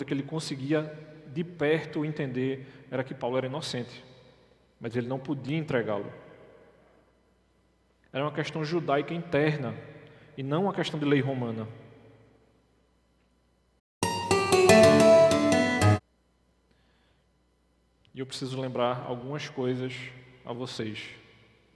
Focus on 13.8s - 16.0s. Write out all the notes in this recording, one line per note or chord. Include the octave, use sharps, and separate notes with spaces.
A#5
G4
F#4
A3
D3
E4
D3
B3
G#2